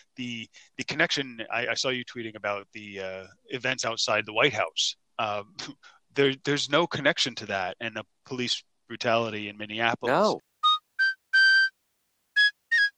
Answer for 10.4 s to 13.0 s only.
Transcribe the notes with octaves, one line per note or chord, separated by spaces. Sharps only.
D#6
G6
G6
G#6
A#6
G#6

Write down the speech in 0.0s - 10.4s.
the the connection i, I saw you tweeting about the uh, events outside the white house. Um, there there's no connection to that and the police brutality in minneapolis.